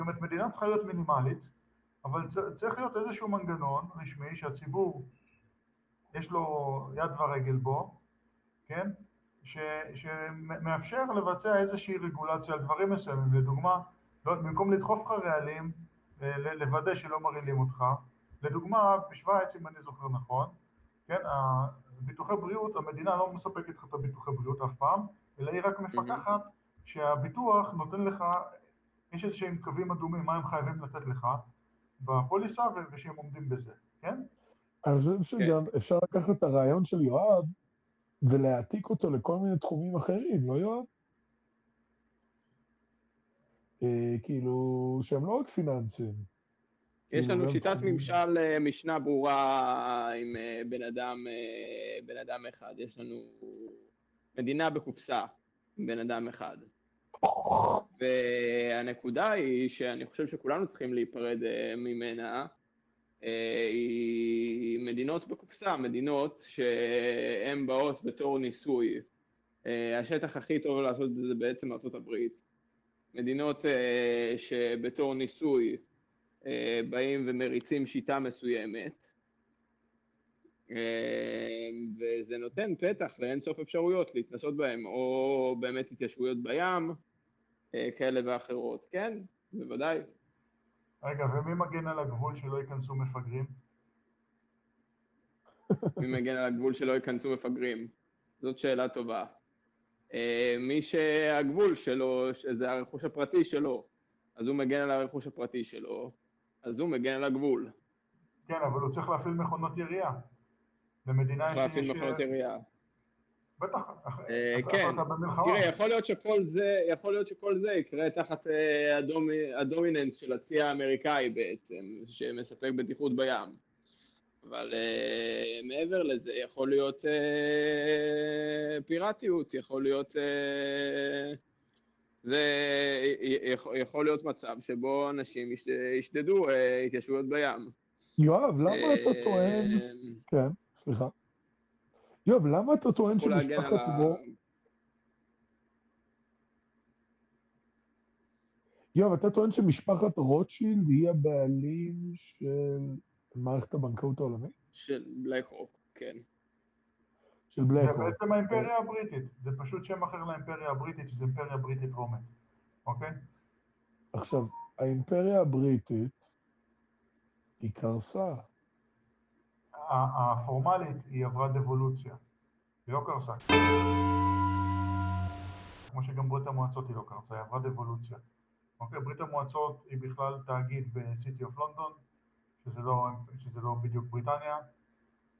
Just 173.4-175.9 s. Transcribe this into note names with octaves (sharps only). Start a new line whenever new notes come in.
F#2 D4 A4 C5 F5 B5